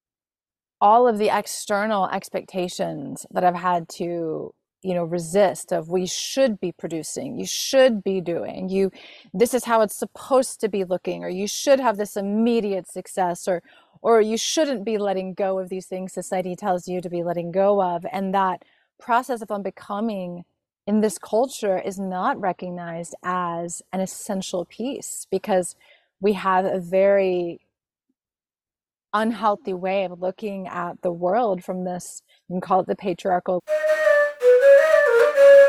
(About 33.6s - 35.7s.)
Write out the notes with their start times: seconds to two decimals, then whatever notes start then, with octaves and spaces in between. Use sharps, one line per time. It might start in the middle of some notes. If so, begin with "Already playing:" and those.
33.69 D#5
33.87 D#5
34.05 D5
34.42 B4
34.60 C#5
34.78 D#5
34.92 D5
35.07 A#4
35.20 D5
35.34 C#5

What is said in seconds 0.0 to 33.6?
all of the external expectations that I've had to you know resist of we should be producing. You should be doing. You this is how it's supposed to be looking or you should have this immediate success or or you shouldn't be letting go of these things society tells you to be letting go of. And that process of unbecoming in this culture is not recognized as an essential piece because we have a very unhealthy way of looking at the world from this you can call it the patriarchal